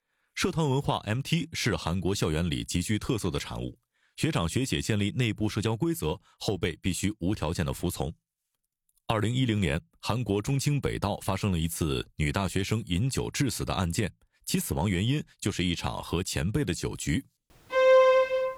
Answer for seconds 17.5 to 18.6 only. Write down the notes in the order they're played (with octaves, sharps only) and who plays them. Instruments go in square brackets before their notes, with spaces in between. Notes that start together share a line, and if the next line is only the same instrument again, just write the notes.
[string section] C5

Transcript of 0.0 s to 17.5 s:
社团文化 MT 是韩国校园里极具特色的产物，学长学姐建立内部社交规则，后辈必须无条件的服从。二零一零年，韩国中清北道发生了一次女大学生饮酒致死的案件，其死亡原因就是一场和前辈的酒局。